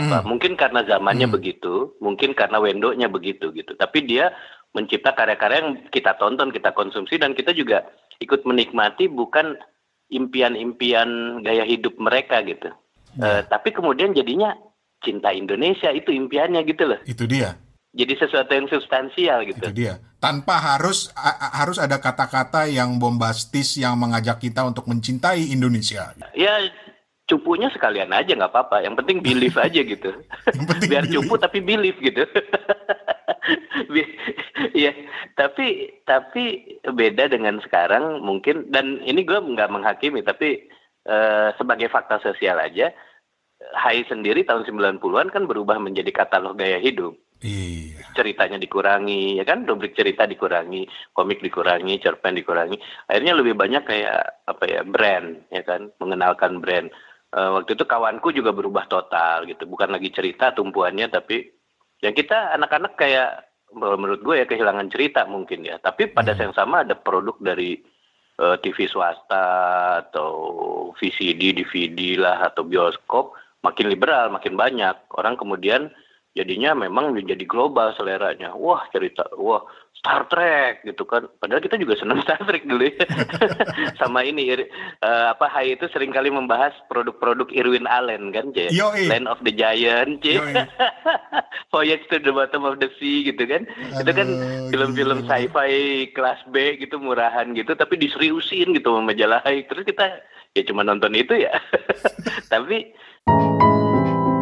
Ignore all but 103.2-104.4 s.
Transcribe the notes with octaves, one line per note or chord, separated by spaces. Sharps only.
A2 E3 G#3 C#4 A#5
A2 E3 G#3 C#4 B5
E3 G3 C4
C4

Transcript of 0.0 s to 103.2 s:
apa mungkin karena zamannya hmm. begitu mungkin karena wendonya begitu gitu tapi dia mencipta karya-karya yang kita tonton kita konsumsi dan kita juga ikut menikmati bukan impian-impian gaya hidup mereka gitu hmm. uh, tapi kemudian jadinya cinta Indonesia itu impiannya gitu loh itu dia jadi sesuatu yang substansial gitu. Itu dia. Tanpa harus harus ada kata-kata yang bombastis yang mengajak kita untuk mencintai Indonesia. Ya cupunya sekalian aja nggak apa-apa. Yang penting believe aja gitu. penting Biar believe. cupu tapi believe gitu. Iya, tapi tapi beda dengan sekarang mungkin dan ini gue nggak menghakimi tapi uh, sebagai fakta sosial aja Hai sendiri tahun 90-an kan berubah menjadi katalog gaya hidup. Iya. Ceritanya dikurangi, ya kan? Rubrik cerita dikurangi, komik dikurangi, cerpen dikurangi. Akhirnya lebih banyak kayak apa ya brand, ya kan? Mengenalkan brand. Uh, waktu itu kawanku juga berubah total gitu, bukan lagi cerita tumpuannya, tapi yang kita anak-anak kayak menurut gue ya kehilangan cerita mungkin ya. Tapi pada hmm. yang sama ada produk dari uh, eh, TV swasta atau VCD, DVD lah atau bioskop makin liberal, makin banyak orang kemudian jadinya memang menjadi global seleranya. Wah cerita, wah Star Trek gitu kan. Padahal kita juga senang Star Trek dulu ya. Sama ini uh, apa Hai itu sering kali membahas produk-produk Irwin Allen kan, C. Land of the Giant, C. Voyage to the Bottom of the Sea gitu kan. Aduh, itu kan film-film sci-fi kelas B gitu murahan gitu tapi diseriusin gitu sama majalah Hai. Terus kita ya cuma nonton itu ya. tapi